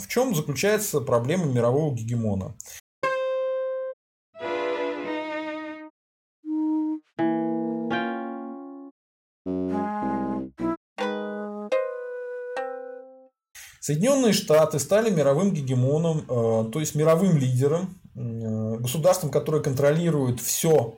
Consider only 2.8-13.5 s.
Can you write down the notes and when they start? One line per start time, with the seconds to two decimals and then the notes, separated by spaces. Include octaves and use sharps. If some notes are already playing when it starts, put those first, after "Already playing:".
3.03 C5
4.40 D4 F4 G#4 B4 E5
5.04 D#4
6.45 D#4
7.19 E3 A#3
7.90 C#4 F4 G5
9.46 F#2
9.70 G#3
10.02 C2
10.59 B1 E4
10.98 D#3 G#3 B4 B5
11.72 B4 C5 D#5
12.56 C4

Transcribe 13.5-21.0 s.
Соединенные Штаты стали мировым гегемоном, э, то есть мировым лидером, э, государством, которое контролирует все